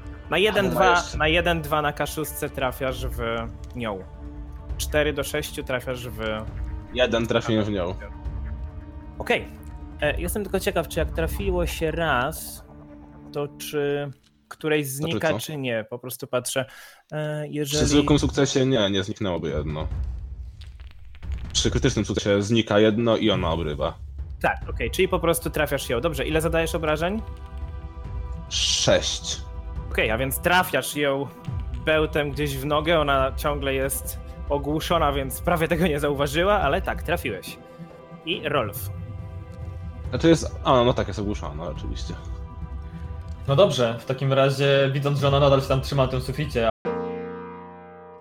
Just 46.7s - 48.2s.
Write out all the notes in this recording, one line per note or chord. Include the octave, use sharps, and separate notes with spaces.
F2 A#3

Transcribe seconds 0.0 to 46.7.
Na 1-2 ma jeszcze. na 1-2 na K6 trafiasz w nią. 4 do 6 trafiasz w. Jeden trafiłem w nią. Okej. E, Jestem tylko ciekaw, czy jak trafiło się raz, to czy której znika, co? czy nie. Po prostu patrzę. E, Jeżeli... Przy zwykłym sukcesie nie, nie zniknęłoby jedno. Przy krytycznym sukcesie znika jedno i ona obrywa. Tak, okej, czyli po prostu trafiasz ją. Dobrze, ile zadajesz obrażeń? Sześć. Okej, a więc trafiasz ją bełtem gdzieś w nogę, ona ciągle jest ogłuszona, więc prawie tego nie zauważyła, ale tak, trafiłeś. I Rolf. Znaczy jest. A, no tak, jest ogłuszona, oczywiście. No dobrze, w takim razie widząc, że ona nadal się tam trzyma na tym suficie,